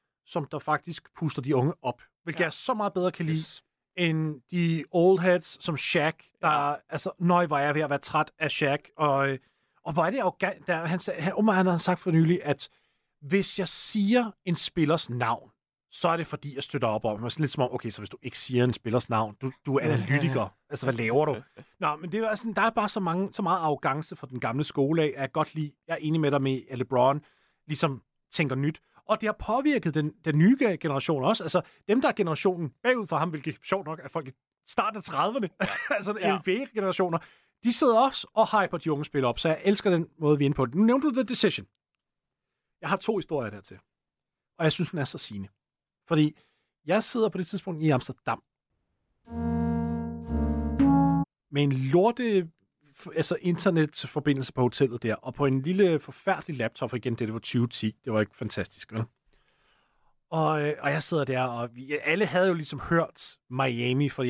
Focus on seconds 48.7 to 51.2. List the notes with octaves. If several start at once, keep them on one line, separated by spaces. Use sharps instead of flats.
E2 A#3
D2 A#3
E3 C#4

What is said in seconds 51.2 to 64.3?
med en lorte altså internetforbindelse på hotellet der, og på en lille forfærdelig laptop, og igen, det, det var 2010, det var ikke fantastisk, vel? Og, øh, og jeg sidder der, og vi, alle havde jo ligesom hørt Miami, fordi